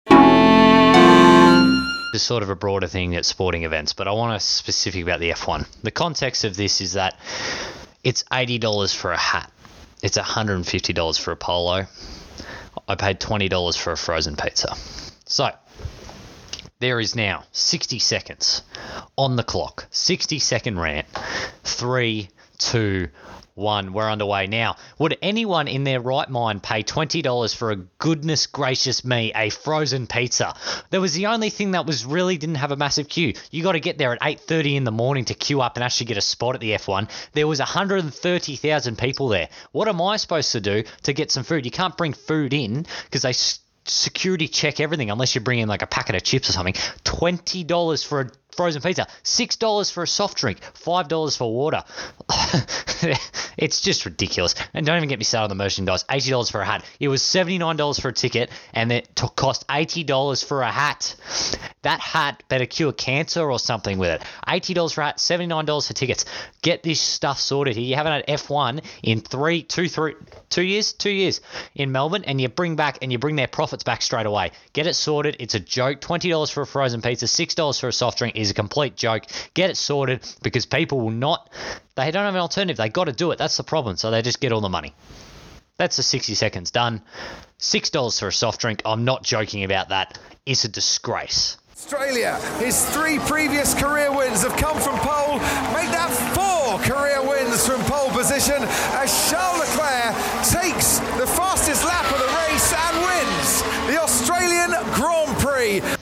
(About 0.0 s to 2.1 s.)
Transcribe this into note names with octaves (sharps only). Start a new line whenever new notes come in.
F1 A3 C#4 E4 F#4
C2 F3 A#3 F#5
F6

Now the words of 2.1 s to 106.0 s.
is sort of a broader thing at sporting events, but I want to specific about the F1. The context of this is that it's $80 for a hat. It's $150 for a polo. I paid $20 for a frozen pizza. So, there is now 60 seconds on the clock. 60 second rant. Three, two, one. We're underway now. Would anyone in their right mind pay $20 for a goodness gracious me, a frozen pizza? That was the only thing that was really didn't have a massive queue. You got to get there at 8:30 in the morning to queue up and actually get a spot at the F1. There was 130,000 people there. What am I supposed to do to get some food? You can't bring food in because they security check everything unless you bring in like a packet of chips or something. Twenty dollars for a frozen pizza, six dollars for a soft drink, five dollars for water. it's just ridiculous. And don't even get me started on the merchandise. Eighty dollars for a hat. It was seventy nine dollars for a ticket, and it t- cost eighty dollars for a hat. That hat better cure cancer or something with it. Eighty dollars for a hat, seventy nine dollars for tickets. Get this stuff sorted here. You haven't had F one in three, two, three, two years, two years in Melbourne, and you bring back and you bring their profits back straight away. Get it sorted. It's a joke. Twenty dollars for a frozen pizza, six dollars for a soft drink is a complete joke. Get it sorted because people will not. They don't have an alternative. They got to do it. That's the problem. So they just get all the money. That's the 60 seconds done. $6 for a soft drink. I'm not joking about that. It's a disgrace. Australia, his three previous career wins have come from pole. Make that four career wins from pole position as Charles Leclerc takes the fastest lap of the race and wins the Australian Grand Prix.